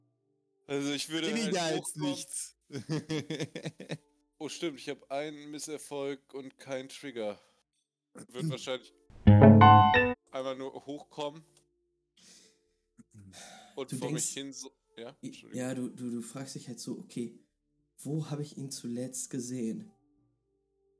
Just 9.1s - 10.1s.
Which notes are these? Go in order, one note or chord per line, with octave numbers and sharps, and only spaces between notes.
G#2
C#3 A3
F#5 A5 C6
B3 A6 A#6 E7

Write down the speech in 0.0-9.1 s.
Also ich würde. Weniger halt als nichts. oh, stimmt, ich habe einen Misserfolg und keinen Trigger. Wird wahrscheinlich